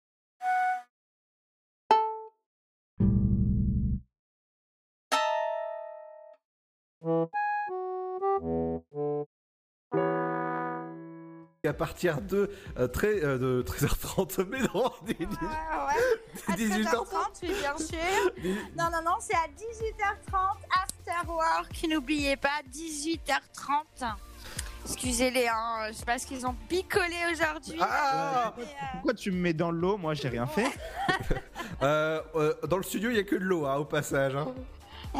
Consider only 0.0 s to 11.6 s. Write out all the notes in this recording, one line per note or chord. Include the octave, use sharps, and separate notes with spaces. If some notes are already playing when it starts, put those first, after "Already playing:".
F#5
A4
D1 B1 A2 G3
D#5 E5 A5 A#5
E3
G#5
F#4
G4
E2
D3
E3 B3 G4 C#5